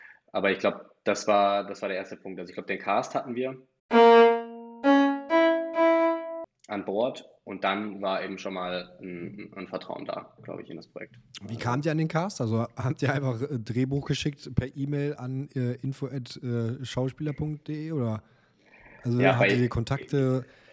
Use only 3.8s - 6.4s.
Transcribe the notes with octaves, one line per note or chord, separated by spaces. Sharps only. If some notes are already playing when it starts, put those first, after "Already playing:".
A#3
C#4
E4
E4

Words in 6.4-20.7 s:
an Bord und dann war eben schon mal ein, ein Vertrauen da, glaube ich, in das Projekt. Wie kamt ihr an den Cast? Also habt ihr einfach ein äh, Drehbuch geschickt per E-Mail an äh, info.schauspieler.de oder also ja, hattet ihr Kontakte